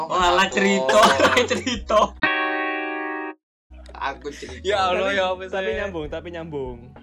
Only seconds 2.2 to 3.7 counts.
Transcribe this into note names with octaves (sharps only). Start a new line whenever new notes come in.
D#4 F#4 G4 C#5